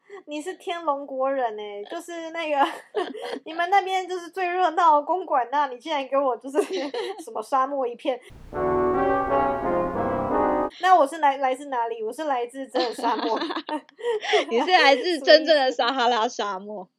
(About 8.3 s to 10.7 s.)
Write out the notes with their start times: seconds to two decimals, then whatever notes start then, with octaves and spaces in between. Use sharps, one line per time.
8.53 E2 D3 F#4
8.94 B2 C#4 G4
9.27 B1 C#4
9.61 C3 F3 G#3 C4 D#4 F4
9.93 G2 C3 E3 A#3 B3 E4
10.30 C4 D4 D#4 F#4 G#4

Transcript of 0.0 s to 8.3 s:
你是天龙国人哎，就是那个你们那边就是最热闹的公馆那，你竟然给我就是什么沙漠一片？